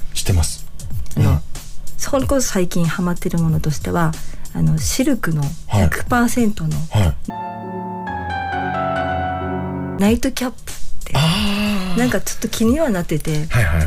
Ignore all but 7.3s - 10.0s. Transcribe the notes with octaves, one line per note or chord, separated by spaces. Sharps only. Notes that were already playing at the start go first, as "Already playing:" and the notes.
Already playing: A2 F#3 F5 A5 A6
F#3
F2 G#5 G#6
G5 G6
C#3 F#3 F#5 F#6
E5 E6
F2 F#5 F#6
C#3 F#3